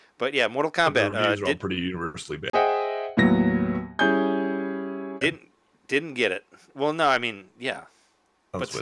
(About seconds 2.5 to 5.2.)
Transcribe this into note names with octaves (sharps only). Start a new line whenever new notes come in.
G#4 C5 D#5 E5 F#5 G5
D#2 A2 F#3 B3 A#6
G3 C#4 E4 G#4 G6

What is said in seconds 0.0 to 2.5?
But yeah, Mortal the Kombat uh, reviews are did, pretty universally bad.